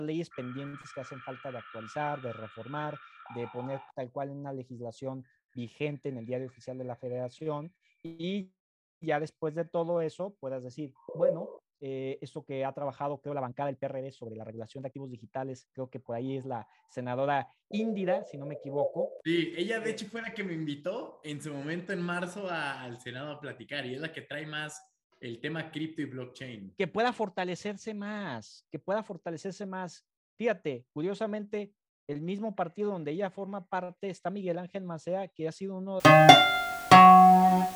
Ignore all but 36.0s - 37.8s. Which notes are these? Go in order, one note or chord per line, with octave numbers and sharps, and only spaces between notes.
D#3
F5
F#3